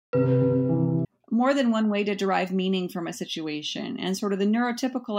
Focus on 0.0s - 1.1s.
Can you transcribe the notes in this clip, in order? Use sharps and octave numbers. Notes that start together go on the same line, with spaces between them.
C3 B4
C3
E3